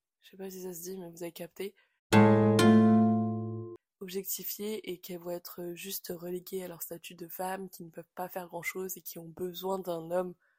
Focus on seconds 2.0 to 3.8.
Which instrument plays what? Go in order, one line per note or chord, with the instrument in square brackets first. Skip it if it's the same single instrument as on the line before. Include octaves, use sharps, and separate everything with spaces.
[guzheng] A2 [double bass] G#3
[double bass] A3 [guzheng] F4